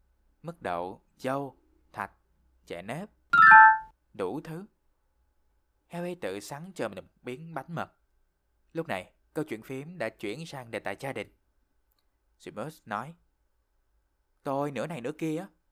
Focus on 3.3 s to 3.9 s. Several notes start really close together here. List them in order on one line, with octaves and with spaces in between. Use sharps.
F6 E6 A6 G6 A5